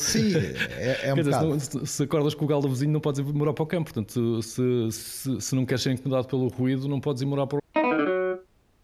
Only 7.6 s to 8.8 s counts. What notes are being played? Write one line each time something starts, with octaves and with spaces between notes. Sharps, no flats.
D#4
B3
D#3
D3
F#3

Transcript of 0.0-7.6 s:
Sim, é, é um dizer, se, acordas com o galo do vizinho não podes ir morar para o campo, portanto se, se, se não queres ser incomodado pelo ruído não podes ir morar para o